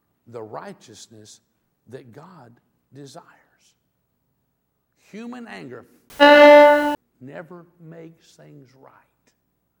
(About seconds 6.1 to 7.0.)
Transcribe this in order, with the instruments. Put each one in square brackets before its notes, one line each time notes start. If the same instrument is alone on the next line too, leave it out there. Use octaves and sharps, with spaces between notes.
[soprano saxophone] D4